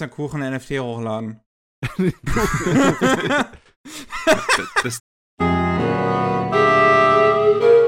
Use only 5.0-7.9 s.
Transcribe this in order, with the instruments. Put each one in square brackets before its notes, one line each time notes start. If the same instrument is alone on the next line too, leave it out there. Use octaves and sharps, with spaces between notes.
[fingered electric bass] F2 [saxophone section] C3 G#3 G#4
[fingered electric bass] D1 A#2 [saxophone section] F#2 C#3 B3
[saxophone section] G2 G4 E5 [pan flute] G#4
[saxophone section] C#3 [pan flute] A#4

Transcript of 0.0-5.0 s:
den Kuchen NFT hochladen. das,